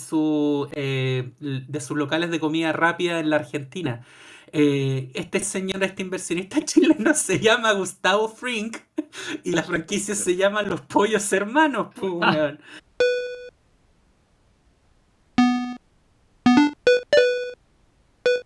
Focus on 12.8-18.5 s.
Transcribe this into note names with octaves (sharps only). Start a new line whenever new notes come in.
B4
B3
B3
D4
B4
D5
B4
B4